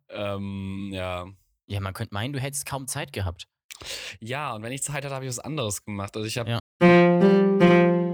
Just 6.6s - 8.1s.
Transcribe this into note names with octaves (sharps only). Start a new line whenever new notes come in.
F3
G3
F3